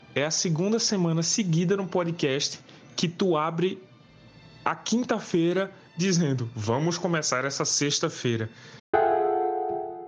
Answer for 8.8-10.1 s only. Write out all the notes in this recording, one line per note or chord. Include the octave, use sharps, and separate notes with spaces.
F4 G#4 A4 E5 F#5 G5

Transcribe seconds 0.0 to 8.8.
É a segunda semana seguida no podcast que tu abre a quinta-feira dizendo: vamos começar essa sexta-feira.